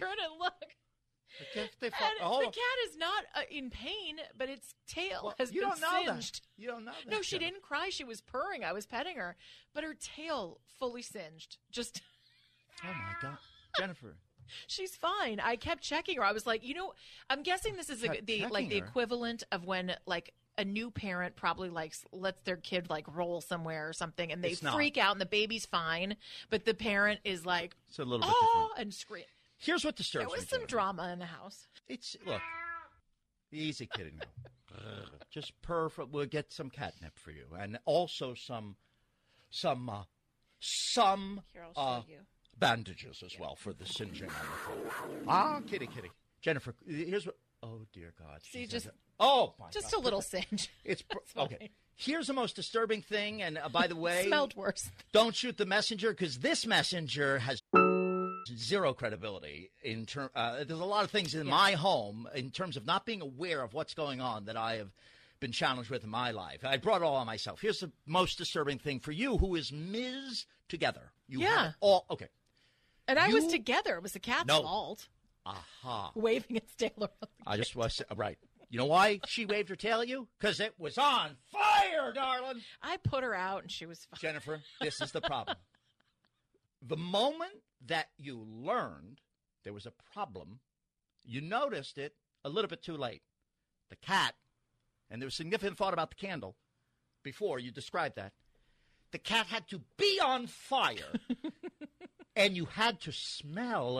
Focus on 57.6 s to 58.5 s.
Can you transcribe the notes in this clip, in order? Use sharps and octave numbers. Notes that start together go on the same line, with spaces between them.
F#3 A4 D#6 E6 E7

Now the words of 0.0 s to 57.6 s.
turn and look. They fu- And oh, the cat is not uh, in pain, but its tail well, has you been don't know singed. that. You don't know that. No, she didn't cry. She was purring. I was petting her, but her tail fully singed. Just Oh my God, Jennifer. She's fine. I kept checking her. I was like, you know, I'm guessing this is a, the like the her. equivalent of when like a new parent probably likes lets their kid like roll somewhere or something, and they It's not. freak out, and the baby's fine, but the parent is like, It's a little bit oh, different. and scream. Here's what disturbs There was me. some Jennifer. drama in the house. It's look, easy kidding now. Just perfect. We'll get some catnip for you, and also some, some, uh, some Here, I'll show uh, you. Bandages as well for the singeing. on the- Ah, kitty, kitty. Jennifer, here's what. Oh dear God. See, just- under- oh my Just God. a little singe. It's okay. Here's the most disturbing thing, and uh, by the way, Smelled worse. don't shoot the messenger because this messenger has